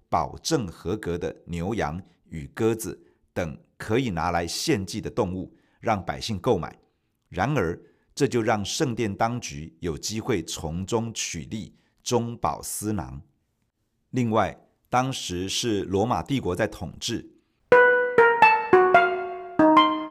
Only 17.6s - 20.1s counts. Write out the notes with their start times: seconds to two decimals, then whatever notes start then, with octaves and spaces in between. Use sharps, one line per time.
17.72 B4
18.18 A#4
18.42 A5
18.73 F#4
18.95 F5
19.59 D#4
19.77 C6